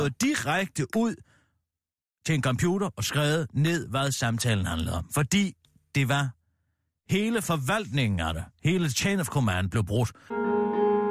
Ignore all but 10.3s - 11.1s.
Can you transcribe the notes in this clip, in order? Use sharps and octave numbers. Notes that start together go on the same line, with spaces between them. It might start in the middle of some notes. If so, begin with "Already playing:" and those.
Already playing: G#3 A#3
G#3
G#3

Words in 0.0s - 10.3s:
gået direkte ud til en computer og skrevet ned, hvad samtalen handlede om. Fordi det var hele forvaltningen af det, hele chain of command blev brudt.